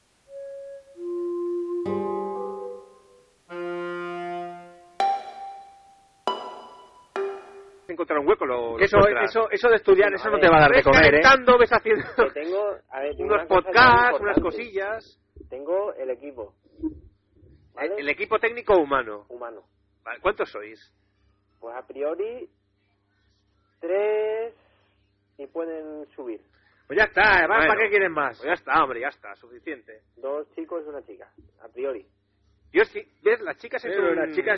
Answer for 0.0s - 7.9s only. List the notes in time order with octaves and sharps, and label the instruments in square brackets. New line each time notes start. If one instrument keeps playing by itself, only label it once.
[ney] C#5
F4
[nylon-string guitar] G3 [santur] G#4 C5
[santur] G4 [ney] B4
[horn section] F3
[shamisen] G5
B5
G4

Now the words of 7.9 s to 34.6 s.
encontrar un hueco, lo, lo Eso, eso, eso de estudiar, eso a no ver, te va a dar de ves comer, ¿eh? ves haciendo Que tengo, a ver, tengo unos una podcasts, unas cosillas. Tengo el equipo. ¿Vale? El equipo técnico humano. humano. Vale, ¿Cuántos sois? Pues a priori, tres y pueden subir. Pues ya está, además, Bueno. ¿para qué quieren más? Pues ya está, hombre, ya está, suficiente. Dos chicos y una chica, a priori. Yo sí, ves, las chicas es Pero la chica